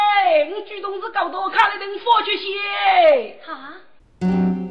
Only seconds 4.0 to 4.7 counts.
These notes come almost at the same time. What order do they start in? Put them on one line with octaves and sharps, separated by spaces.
F#3 D4 G4 C4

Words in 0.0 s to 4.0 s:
我举动是搞到看了等佛去。些啊。